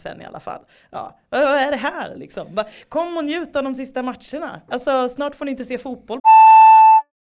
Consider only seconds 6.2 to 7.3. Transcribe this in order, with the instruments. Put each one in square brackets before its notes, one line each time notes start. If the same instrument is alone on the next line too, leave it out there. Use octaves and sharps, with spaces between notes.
[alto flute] A5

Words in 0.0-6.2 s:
sedan i alla fall. Ja, vad är det här liksom? Kom och njut av de sista matcherna. Alltså snart får ni inte se fotboll